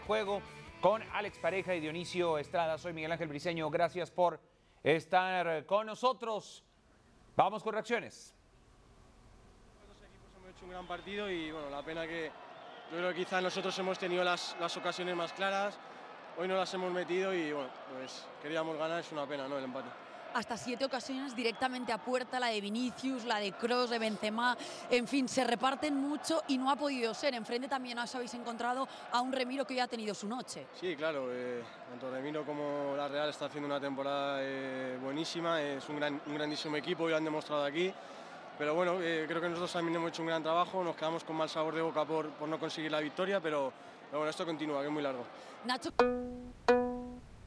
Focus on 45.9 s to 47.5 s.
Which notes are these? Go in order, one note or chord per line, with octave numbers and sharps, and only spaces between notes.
B3
B3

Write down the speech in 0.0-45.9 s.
juego con Alex Pareja y Dionisio Estrada. Soy Miguel Ángel Briseño. Gracias por estar con nosotros. Vamos con reacciones. Los equipos hemos hecho un gran partido y bueno, la pena que yo creo que quizás nosotros hemos tenido las, las ocasiones más claras, hoy no las hemos metido y bueno, pues queríamos ganar, es una pena, ¿no? El empate hasta siete ocasiones directamente a puerta, la de Vinicius, la de Cross, de Benzema, en fin, se reparten mucho y no ha podido ser. Enfrente también os habéis encontrado a un Remiro que ya ha tenido su noche. Sí, claro, eh, tanto Remiro como la Real está haciendo una temporada eh, buenísima, es un, gran, un grandísimo equipo y lo han demostrado aquí. Pero bueno, eh, creo que nosotros también hemos hecho un gran trabajo, nos quedamos con mal sabor de boca por, por no conseguir la victoria, pero pero bueno, esto continúa, que es muy largo. Nacho,